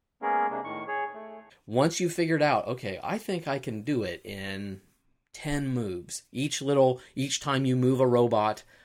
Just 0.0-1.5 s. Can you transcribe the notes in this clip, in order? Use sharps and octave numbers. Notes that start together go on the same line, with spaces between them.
G#3 A#3 B3 C#4 G#4 A#4
C3 G#3 A#3 D4
A2 D#3 C#6
G#4 C#5
A3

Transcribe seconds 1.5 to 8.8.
Once you've figured out, okay, I think I can do it in 10 moves. Each little, each time you move a robot,